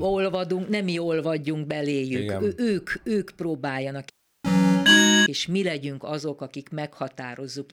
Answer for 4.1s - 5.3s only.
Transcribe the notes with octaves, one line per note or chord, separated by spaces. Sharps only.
E3 F#3 C#4
G#3 D#4 F#4 G#6 F#7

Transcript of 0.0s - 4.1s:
olvadunk, nem mi olvadjunk beléjük. Ő, ők, ők próbáljanak,